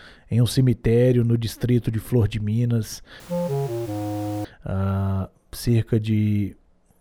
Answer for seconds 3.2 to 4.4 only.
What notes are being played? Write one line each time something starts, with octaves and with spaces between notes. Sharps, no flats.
F3
C#3
A#2
G#2